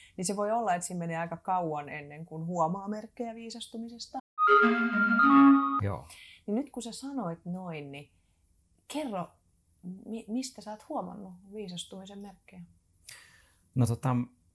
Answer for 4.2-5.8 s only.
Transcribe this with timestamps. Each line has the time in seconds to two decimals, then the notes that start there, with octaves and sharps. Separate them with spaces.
4.38 D#6
4.47 G#4 F6
4.62 A#3
4.78 A#3
4.92 G#3
5.07 A#3 F6
5.19 C#4 D#6
5.30 C#6
5.41 D#6